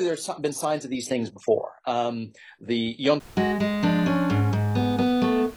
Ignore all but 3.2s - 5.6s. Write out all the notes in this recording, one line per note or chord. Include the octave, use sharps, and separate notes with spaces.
G#3 F#4
G#3
F3 D4
C#4
G#2
G#2
B3
B3
A3